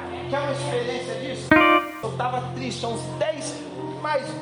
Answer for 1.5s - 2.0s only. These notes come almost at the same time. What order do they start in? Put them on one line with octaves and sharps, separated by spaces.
D#4 F4 D5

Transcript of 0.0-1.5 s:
Quer uma experiência disso?